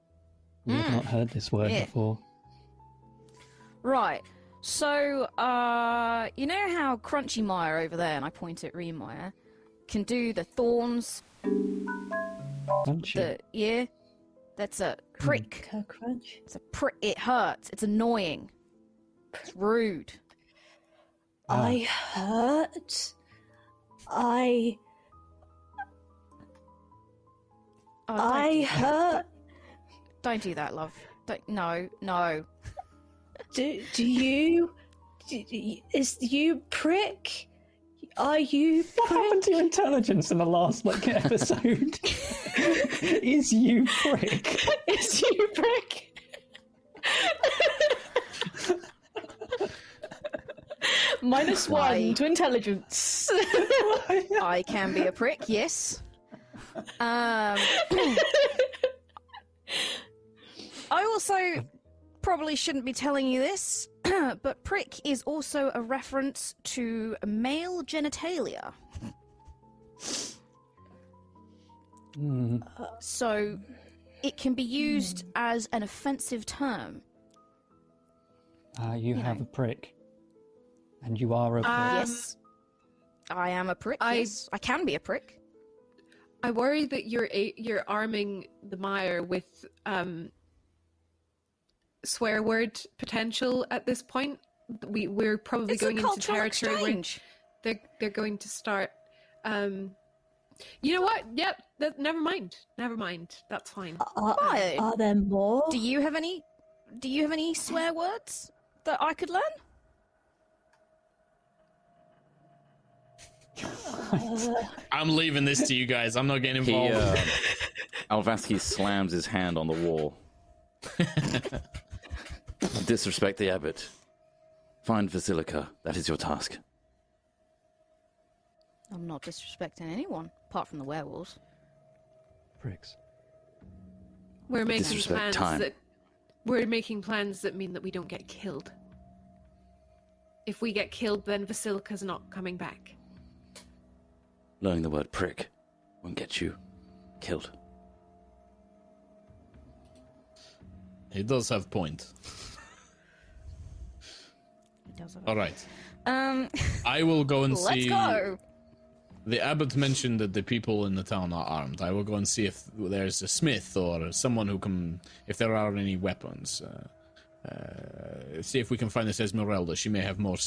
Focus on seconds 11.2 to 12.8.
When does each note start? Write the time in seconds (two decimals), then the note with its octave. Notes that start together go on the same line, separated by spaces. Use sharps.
11.44 G3 B3 C#4 D4 G4 G#4
11.87 A#5 B5 F#6
12.11 E5 C6 G#6
12.39 C#3
12.68 D5 D#5 F#5 G5 B5 C6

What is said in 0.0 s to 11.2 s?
We have not heard this word yeah. before. Right. So, uh, you know how Crunchy Meyer over there, and I point at Remeyer, can do the thorns?